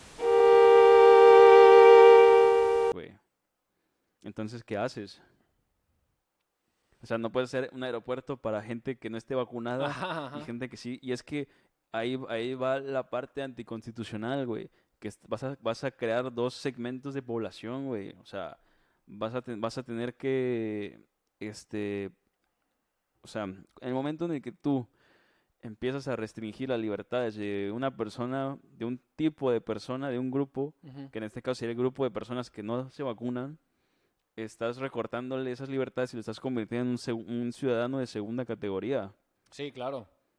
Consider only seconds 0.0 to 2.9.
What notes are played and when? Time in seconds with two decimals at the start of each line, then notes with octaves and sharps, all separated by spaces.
0.24 G4 A#4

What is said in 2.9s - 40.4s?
güey. Entonces, ¿qué haces? O sea, no puede ser un aeropuerto para gente que no esté vacunada Ajá, ajá. y gente que sí. Y es que ahí, ahí va la parte anticonstitucional, güey. Que vas a, vas a crear dos segmentos de población, güey. O sea, vas a, ten- vas a tener que, este, o sea, en el momento en el que tú empiezas a restringir las libertades de una persona, de un tipo de persona, de un grupo, que en este caso sería el grupo de personas que no se vacunan, estás recortándole esas libertades y lo estás convirtiendo en un, ciudadano de segunda categoría, Sí, claro.